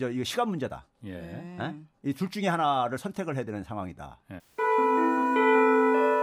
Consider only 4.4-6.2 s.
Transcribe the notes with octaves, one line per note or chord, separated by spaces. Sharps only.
A4 B4
C4
E4
C4
A4
C4
A4
D5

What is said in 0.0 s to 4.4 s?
저 이거 시간 문제다. 예. 네. 이둘 중에 하나를 선택을 해야 되는 상황이다. 예.